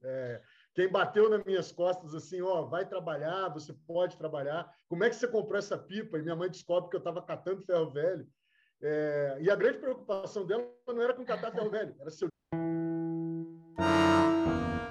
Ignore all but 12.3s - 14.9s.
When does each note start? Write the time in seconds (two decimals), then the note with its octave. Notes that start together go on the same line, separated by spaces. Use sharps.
12.52 E3
13.79 F#2 D3 F3 E4 A#5
14.46 F#1 E2 A#3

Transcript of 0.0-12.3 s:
É, quem bateu nas minhas costas assim, ó, vai trabalhar, você pode trabalhar. Como é que você comprou essa pipa? E minha mãe descobre que eu estava catando ferro velho. É, e a grande preocupação dela não era com catar ferro velho, era se eu